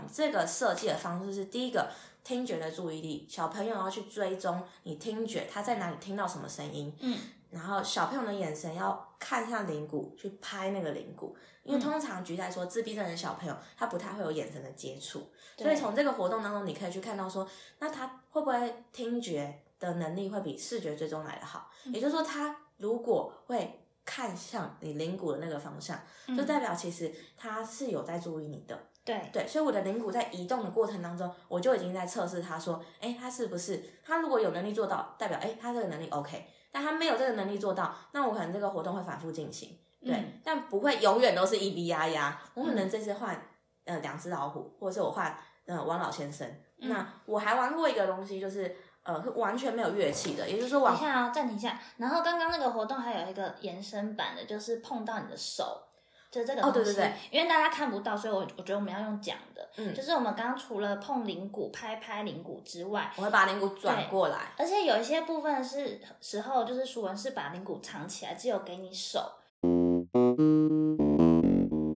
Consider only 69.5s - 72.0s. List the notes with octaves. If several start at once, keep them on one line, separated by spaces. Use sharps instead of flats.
F2
B2
D#3
D#3
D2
E2
F#1
D#2